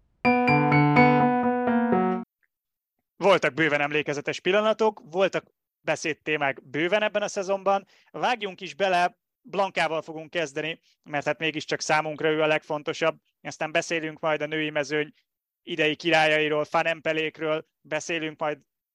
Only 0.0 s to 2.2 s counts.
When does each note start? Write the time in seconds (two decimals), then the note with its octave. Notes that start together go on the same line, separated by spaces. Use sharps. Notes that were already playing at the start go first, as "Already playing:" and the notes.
0.25 B3 D7
0.48 D3 D7
0.71 D3 C#7
0.96 B3 C#7
1.20 B3
1.43 B3
1.67 A#3
1.92 F#3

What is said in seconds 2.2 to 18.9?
Voltak bőven emlékezetes pillanatok, voltak beszédtémák bőven ebben a szezonban. Vágjunk is bele, Blankával fogunk kezdeni, mert hát mégiscsak számunkra ő a legfontosabb. Aztán beszélünk majd a női mezőny idei királyairól, fanempelékről, beszélünk majd